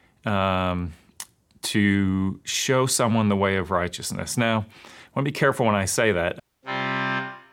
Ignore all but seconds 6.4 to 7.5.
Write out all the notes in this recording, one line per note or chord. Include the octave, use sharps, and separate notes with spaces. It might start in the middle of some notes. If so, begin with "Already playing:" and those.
C3 G3 C4 F4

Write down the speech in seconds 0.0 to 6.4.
um, to show someone the way of righteousness. Now, want to be careful when I say that.